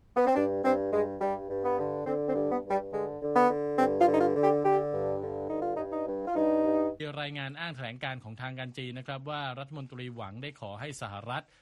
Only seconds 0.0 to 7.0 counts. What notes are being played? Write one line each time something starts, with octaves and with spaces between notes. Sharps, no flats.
B3
C4
G2 D4
G2 C4
G2 G#3
G2 G3
G2
B3
D3
D3 C4
C4
G2
B3
G2
G3
D3 G#3
D3
B3
D3
G2 C4
F4
D3
D#4
F4
D3
G4
D3 G4
G2
D3
G2 D#4
F4
D#4
G2
D#4
G2
F4
G2 D#4
G2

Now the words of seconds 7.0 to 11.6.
รายงานอ้างแถลงการของทางการจีนนะครับว่ารัฐมนตรีหวังได้ขอให้สหรัฐ